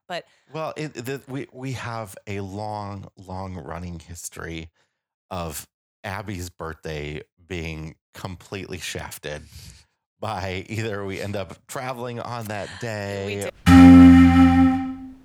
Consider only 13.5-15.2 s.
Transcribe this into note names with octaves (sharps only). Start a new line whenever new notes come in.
F2 C4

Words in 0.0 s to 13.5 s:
But Well, it, the, we we have a long, long running history of Abby's birthday being completely shafted by either we end up traveling on that day do.